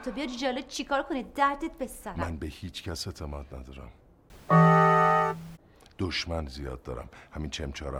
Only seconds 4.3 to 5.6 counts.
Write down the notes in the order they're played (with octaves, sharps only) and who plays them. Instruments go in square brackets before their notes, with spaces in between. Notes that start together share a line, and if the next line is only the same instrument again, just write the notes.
[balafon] E3 [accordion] G4 A4 F#5 [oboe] D#5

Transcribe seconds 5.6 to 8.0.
دشمن زیاد دارم. همین چمچارم